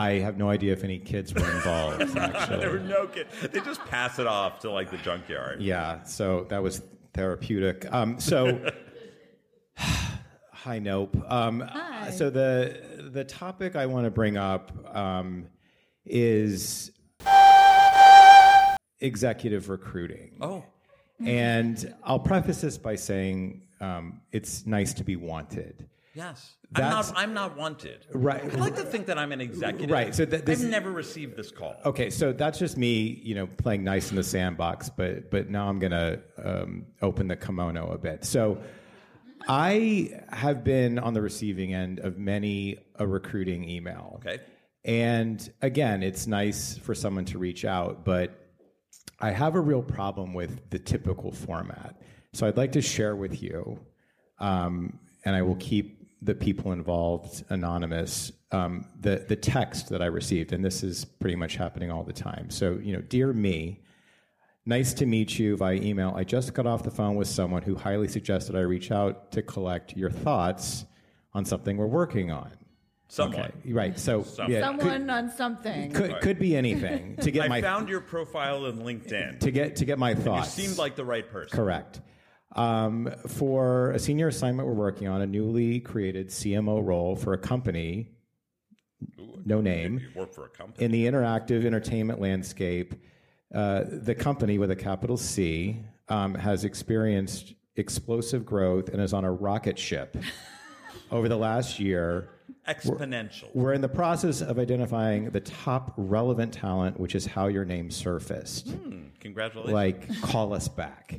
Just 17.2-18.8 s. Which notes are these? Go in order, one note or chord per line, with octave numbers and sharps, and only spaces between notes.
G5
G5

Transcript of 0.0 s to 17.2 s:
I have no idea if any kids were involved. there were no kids. They just pass it off to like the junkyard. Yeah, so that was therapeutic. Um, so, hi, Nope. Um, Hi. So the the topic I want to bring up um, is